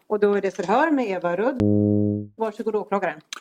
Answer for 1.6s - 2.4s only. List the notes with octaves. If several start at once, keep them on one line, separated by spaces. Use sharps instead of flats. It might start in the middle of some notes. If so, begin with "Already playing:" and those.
Already playing: G#2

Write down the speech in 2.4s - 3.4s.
Varsågod åklagaren.